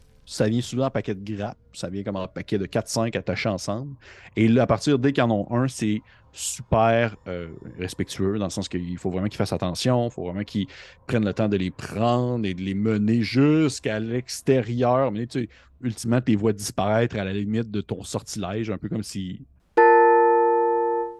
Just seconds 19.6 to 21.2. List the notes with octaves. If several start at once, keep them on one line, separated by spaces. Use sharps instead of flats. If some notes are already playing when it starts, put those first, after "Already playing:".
F4 A#4 A5 A6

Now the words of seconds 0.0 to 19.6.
ça vient souvent en paquet de grappes. Ça vient comme en paquet de 4-5 attachés ensemble. Et là, à partir dès qu'ils en ont un, c'est super euh, respectueux, dans le sens qu'il faut vraiment qu'ils fassent attention, il faut vraiment qu'ils prennent le temps de les prendre et de les mener jusqu'à l'extérieur. Mais tu sais, ultimement, tu les vois disparaître à la limite de ton sortilège, un peu comme si